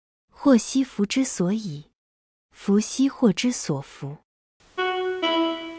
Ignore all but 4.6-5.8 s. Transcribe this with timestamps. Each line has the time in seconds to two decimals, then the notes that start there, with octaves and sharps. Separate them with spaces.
4.78 F#4
5.23 E4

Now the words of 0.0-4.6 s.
：“祸兮福之所以，福兮祸之所伏。”